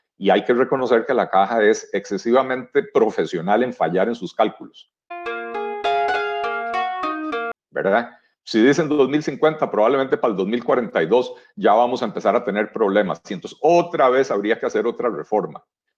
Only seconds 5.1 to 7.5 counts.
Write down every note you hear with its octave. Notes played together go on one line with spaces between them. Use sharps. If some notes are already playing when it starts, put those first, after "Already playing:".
Already playing: F4
A#3
G#4
G#4 F5
F#5
G#4 F5
A#3
F#4
D#4
A#3